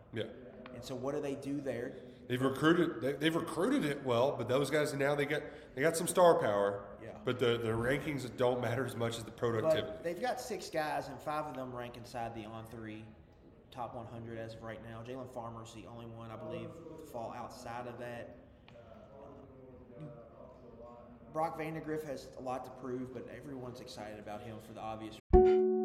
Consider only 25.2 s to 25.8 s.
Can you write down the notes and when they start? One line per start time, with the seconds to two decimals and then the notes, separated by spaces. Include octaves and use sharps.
25.33 A3 F#4